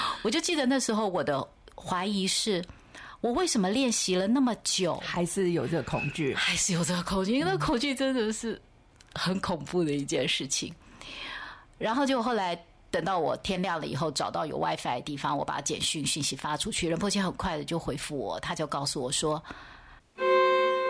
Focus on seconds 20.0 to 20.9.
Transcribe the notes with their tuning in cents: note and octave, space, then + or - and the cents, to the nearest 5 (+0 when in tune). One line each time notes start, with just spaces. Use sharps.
F#4 +0 C5 +0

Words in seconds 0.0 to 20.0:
我就记得那时候我的怀疑是。我为什么练习了那么久，还是有这个恐惧？还是有这个恐惧？因为那恐惧真的是很恐怖的一件事情。然后就后来 等到我天亮了以后，找到有 WiFi 的地方，我把简讯信息发出去，任波切很快的就回复我，他就告诉我说